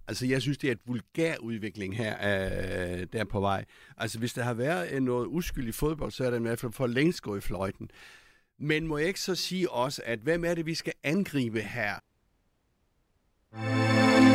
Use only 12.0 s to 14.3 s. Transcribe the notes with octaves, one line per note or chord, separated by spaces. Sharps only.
A2 C4 A6 C#7 E7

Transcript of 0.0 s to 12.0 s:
Altså, jeg synes, det er et vulgær udvikling her, uh, der er på vej. Altså, hvis der har været noget uskyldig fodbold, så er det i hvert fald for længst gået i fløjten. Men må jeg ikke så sige også, at hvem er det, vi skal angribe her?